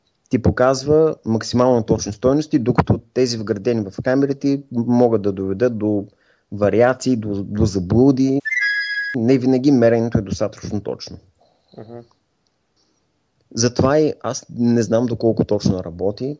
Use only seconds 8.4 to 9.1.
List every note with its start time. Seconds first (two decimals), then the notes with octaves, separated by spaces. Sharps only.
8.46 A6
8.51 C7
8.56 B6
8.61 G#6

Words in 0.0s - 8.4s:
ти показва максимално точни стойности, докато тези вградени в камерите могат да доведат до вариации, до, до заблуди.